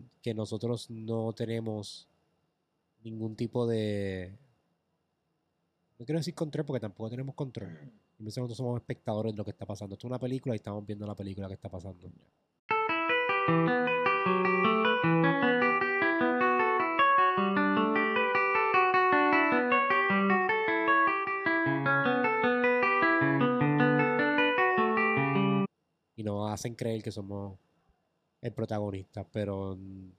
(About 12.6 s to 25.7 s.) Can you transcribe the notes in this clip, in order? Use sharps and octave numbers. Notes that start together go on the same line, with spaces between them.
A4
E4
B4
G4
E3
B3
B4
G4
F#3
G4
A3
B4
E3
C#4
B3
G4
G4
E4
B3
F#4
A4
E4
C#5
F#4
G3
D4
A3
G4
B4
G4
A4
F#4
F#4
D4
E4
B3
C#5
G4
G3
F#4
A4
E4
C#5
G4
G4
E4
C#3
C#4
B3
A4
B3
B4
G4
E4
C#3
B3
D3
B3
A4
D4
B4
F#4
A3
G4
C#3
G3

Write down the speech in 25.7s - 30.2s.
Y nos hacen creer que somos el protagonista, pero